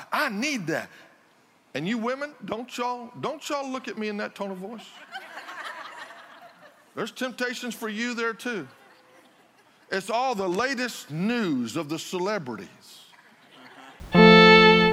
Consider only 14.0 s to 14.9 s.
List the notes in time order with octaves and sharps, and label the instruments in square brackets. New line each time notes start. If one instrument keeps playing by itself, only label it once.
[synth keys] F3 A3 [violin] A4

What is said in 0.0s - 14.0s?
I need that. And you women, don't y'all, don't y'all look at me in that tone of voice. There's temptations for you there too. It's all the latest news of the celebrities.